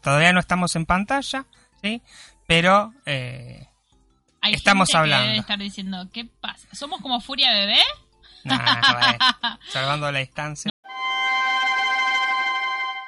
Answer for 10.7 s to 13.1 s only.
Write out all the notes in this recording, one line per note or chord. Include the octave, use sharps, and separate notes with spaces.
G5 C6